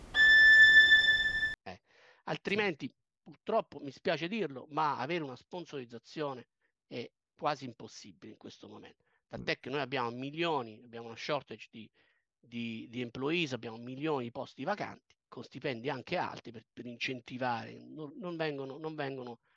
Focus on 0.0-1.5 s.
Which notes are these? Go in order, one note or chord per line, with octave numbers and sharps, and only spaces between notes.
A6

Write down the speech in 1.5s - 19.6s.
Eh. Altrimenti. Purtroppo, mi spiace dirlo, ma avere una sponsorizzazione è quasi impossibile in questo momento. Tant'è mm. che noi abbiamo milioni, abbiamo una shortage di, di, di employees, abbiamo milioni di posti vacanti, con stipendi anche alti per, per incentivare, non, non, vengono, non vengono,